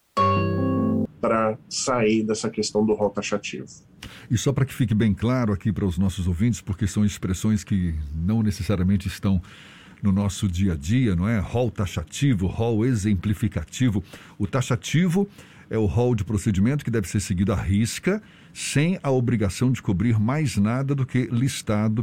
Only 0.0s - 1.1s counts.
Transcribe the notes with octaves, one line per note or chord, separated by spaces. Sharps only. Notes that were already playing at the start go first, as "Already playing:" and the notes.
G2 C#5
E3
C4
A3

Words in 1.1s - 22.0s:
para sair dessa questão do rol taxativo. E só para que fique bem claro aqui para os nossos ouvintes, porque são expressões que não necessariamente estão no nosso dia a dia, não é? Rol taxativo, rol exemplificativo. O taxativo é o rol de procedimento que deve ser seguido à risca, sem a obrigação de cobrir mais nada do que listado